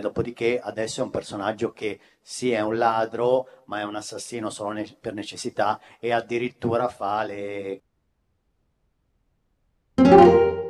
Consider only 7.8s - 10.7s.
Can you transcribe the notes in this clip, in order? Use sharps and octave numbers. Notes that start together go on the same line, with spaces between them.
C4
C#4
G4
F4
A#4